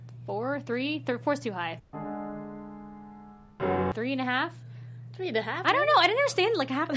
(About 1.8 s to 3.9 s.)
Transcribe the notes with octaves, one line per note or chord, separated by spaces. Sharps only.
D3 G#3 D4 G#4
F#1 F#2 C#3 F#3 B3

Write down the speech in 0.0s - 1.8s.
four, three, three, four's too high.